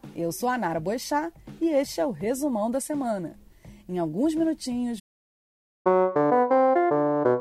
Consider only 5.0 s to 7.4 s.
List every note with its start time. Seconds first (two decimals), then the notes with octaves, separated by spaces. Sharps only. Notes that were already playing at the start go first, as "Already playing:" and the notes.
5.86 F#3
6.16 D3
6.32 B3
6.51 C4
6.75 F4
6.91 D3
7.25 B2